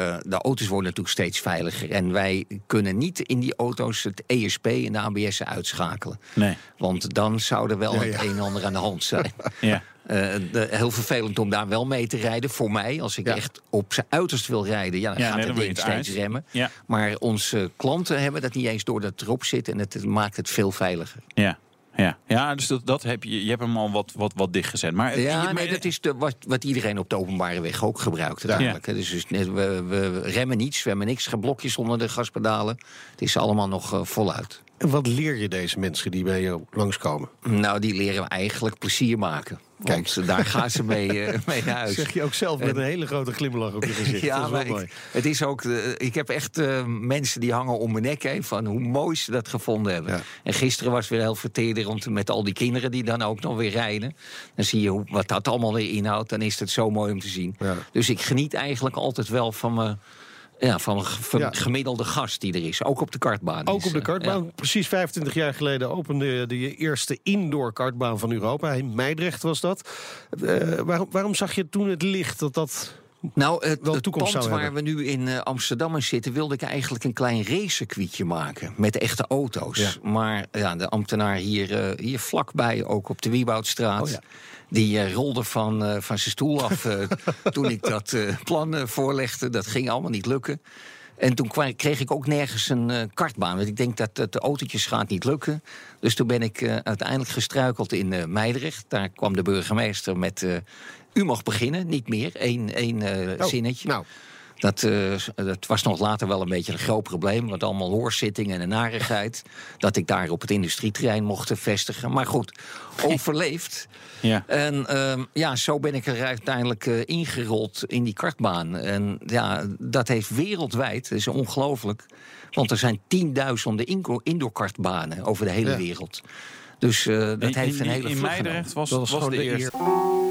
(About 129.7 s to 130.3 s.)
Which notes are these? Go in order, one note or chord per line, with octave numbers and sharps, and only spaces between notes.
C4
F3
F#3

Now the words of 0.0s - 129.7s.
de auto's worden natuurlijk steeds veiliger. En wij kunnen niet in die auto's het ESP en de ABS uitschakelen. Nee. Want dan zou er wel Ja, het ja. een en ander aan de hand zijn. Ja. Eh, de- heel vervelend om daar wel mee te rijden. Voor mij, als ik Ja. echt op zijn uiterst wil rijden, ja, dan Ja, gaat nee, het dan ding steeds uit. remmen. Ja. Maar onze klanten hebben dat niet eens door dat erop zit. En het maakt het veel veiliger. Ja. Ja, ja dus dat, dat heb je, je hebt hem al wat, wat, wat dichtgezet. Maar, Ja, je- maar- nee, dat is de, wat, wat iedereen op de openbare weg ook gebruikt hè. Dus, dus we, we remmen niets, we hebben niks, geen blokjes onder de gaspedalen. Het is allemaal nog eh, voluit. En wat leer je deze mensen die bij jou langskomen? Nou, die leren eigenlijk plezier maken. Want daar gaan ze mee, eh, mee naar huis. Zeg je ook zelf met een hele grote glimlach op je gezicht. Ja, dat is wel maar mooi. ik, het is ook. eh, ik heb echt eh, mensen die hangen om mijn nek heen van hoe mooi ze dat gevonden hebben. Ja. En gisteren was weer heel vertederend met al die kinderen die dan ook nog weer rijden. Dan zie je hoe, wat dat allemaal weer inhoudt. Dan is het zo mooi om te zien. Ja. Dus ik geniet eigenlijk altijd wel van mijn. Ja, van een Ja. gemiddelde gast die er is. Ook op de kartbaan. Ook is, op de eh, kartbaan. Precies 25 jaar geleden opende de eerste indoor kartbaan van Europa. In Meidrecht was dat. Eh, waarom, waarom zag je toen het licht dat dat... Nou, het, wel het pand waar we nu in eh, Amsterdam in zitten... wilde ik eigenlijk een klein racecircuitje maken. Met echte auto's. Maar ja, de ambtenaar hier, eh, hier vlakbij, ook op de Wieboudstraat... Oh ja. die eh, rolde van, van zijn stoel af toen ik dat plan voorlegde. Dat ging allemaal niet lukken. En toen kreeg ik ook nergens een kartbaan. Want ik denk dat de autootjes gaat niet lukken. Dus toen ben ik uiteindelijk gestruikeld in Meidrecht. Daar kwam de burgemeester met... u mag beginnen, niet meer. Eén één eh, Oh, zinnetje. Nou, Dat, eh, dat was nog later wel een beetje een groot probleem. Want allemaal hoorzittingen en een narigheid. dat ik daar op het industrieterrein mocht vestigen. Maar goed, overleefd. Ja. En ehm, ja, zo ben ik er uiteindelijk eh, ingerold in die kartbaan. En ja, dat heeft wereldwijd, dat is ongelooflijk. Want er zijn tienduizenden indoorkartbanen over de hele Ja. wereld. Dus eh, dat In- heeft een in, hele in Meidrecht was, was, de de eerste.